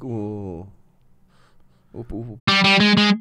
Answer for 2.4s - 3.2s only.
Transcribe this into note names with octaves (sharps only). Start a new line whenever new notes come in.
G3
G3
G#3
G#3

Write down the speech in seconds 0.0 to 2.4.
o, o, o